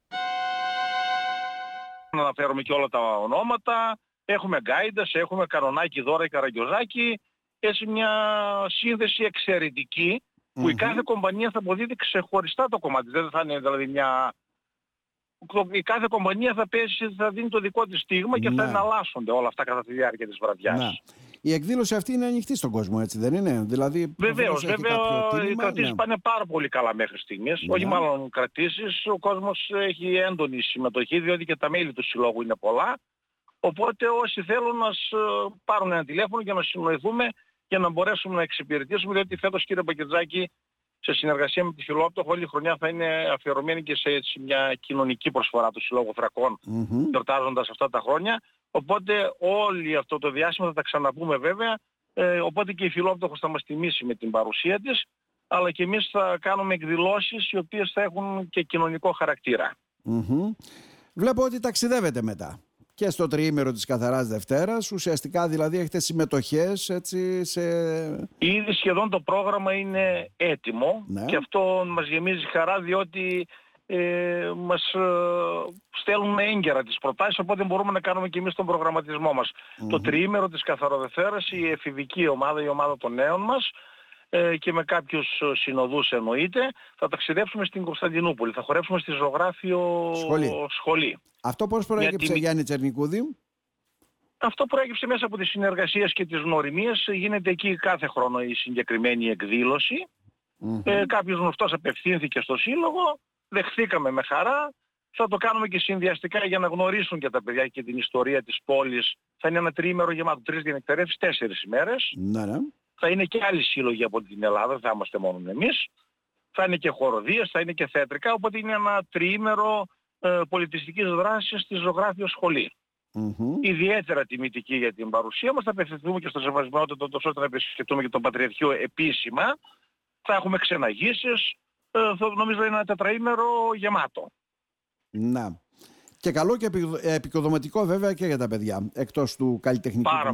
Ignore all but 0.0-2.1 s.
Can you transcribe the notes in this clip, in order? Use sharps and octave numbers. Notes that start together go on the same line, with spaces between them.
C5 F#5